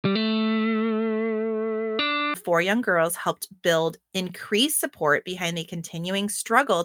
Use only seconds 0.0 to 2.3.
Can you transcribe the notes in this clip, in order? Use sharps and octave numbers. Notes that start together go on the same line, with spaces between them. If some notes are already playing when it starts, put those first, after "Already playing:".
G3
A3
D4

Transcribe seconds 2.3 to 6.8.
four young girls helped build increased support behind the continuing struggle